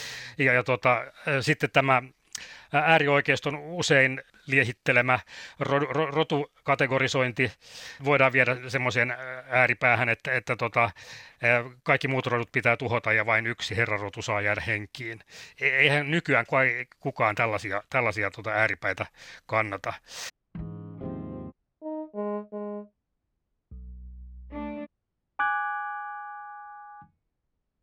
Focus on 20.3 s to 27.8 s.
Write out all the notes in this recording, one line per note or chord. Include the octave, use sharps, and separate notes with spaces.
G#2 E3 C#4
D#2 G#2 C3 F3 C4
D#4
G#3
G#3
B1
A3 D4
G#5 D6 F#6 G#6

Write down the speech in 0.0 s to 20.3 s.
Ja, ja tota, sitten tämä äärioikeiston usein liehittelemä rotukategorisointi voidaan viedä semmoiseen ääripäähän, että, että tota, kaikki muut rodut pitää tuhota ja vain yksi herrarotu saa jäädä henkiin. E-, eihän nykyään kukaan tällaisia, tällaisia tota ääripäitä kannata.